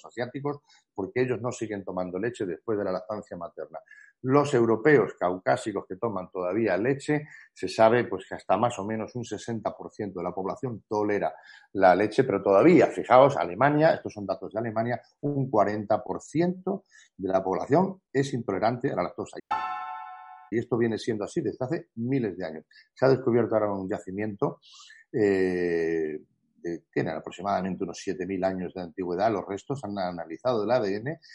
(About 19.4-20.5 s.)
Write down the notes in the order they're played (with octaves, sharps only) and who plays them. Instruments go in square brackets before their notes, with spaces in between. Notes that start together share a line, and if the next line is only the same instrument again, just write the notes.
[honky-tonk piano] F#5 G#5 A5 C6 E6